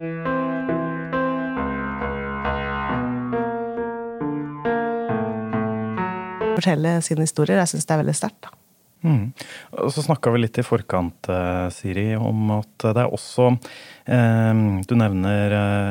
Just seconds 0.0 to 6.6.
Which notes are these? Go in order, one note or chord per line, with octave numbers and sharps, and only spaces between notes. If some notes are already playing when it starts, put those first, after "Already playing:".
Already playing: E3
C4
E3
C4
C#2
C#2
C#2
B2
A#3
A#3
D3
A#3
A2
A2
F#3
A3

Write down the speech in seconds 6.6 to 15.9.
fortelle sine historier. Jeg syns det er veldig sterkt. Mm. Og så snakka vi litt i forkant, uh, Siri, om at det er også Du nevner